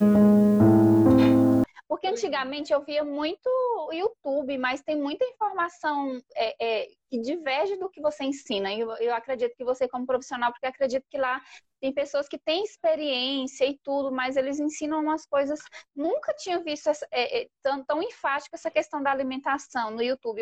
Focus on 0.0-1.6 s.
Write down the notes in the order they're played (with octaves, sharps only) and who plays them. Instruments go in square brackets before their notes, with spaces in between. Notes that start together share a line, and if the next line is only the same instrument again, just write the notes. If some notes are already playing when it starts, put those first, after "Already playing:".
Already playing: [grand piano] G#3
G#3
A2
C4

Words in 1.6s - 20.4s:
Porque uhum. antigamente eu via muito YouTube, mas tem muita informação é, é, que diverge do que você ensina. Eu, eu acredito que você, como profissional, porque acredito que lá tem pessoas que têm experiência e tudo, mas eles ensinam umas coisas. Nunca tinha visto essa, é, é, tão, tão enfático essa questão da alimentação no YouTube.